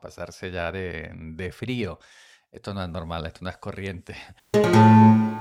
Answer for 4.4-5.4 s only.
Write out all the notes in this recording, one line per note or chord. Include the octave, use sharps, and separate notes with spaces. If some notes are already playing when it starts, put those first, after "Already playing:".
G#3
F3
A2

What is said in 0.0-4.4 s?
Pasarse ya de, de frío. Esto no es normal, esto no es corriente.